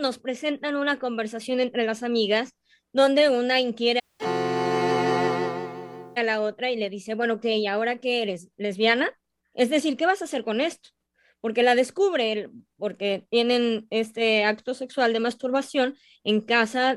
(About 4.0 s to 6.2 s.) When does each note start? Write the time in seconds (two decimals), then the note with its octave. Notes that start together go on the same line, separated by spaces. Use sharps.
4.19 C3 F3 F#4 A4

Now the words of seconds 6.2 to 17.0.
a la otra y le dice, bueno, ¿qué? ¿Y ahora qué eres? ¿Lesbiana? Es decir, ¿qué vas a hacer con esto? Porque la descubre, porque tienen este acto sexual de masturbación en casa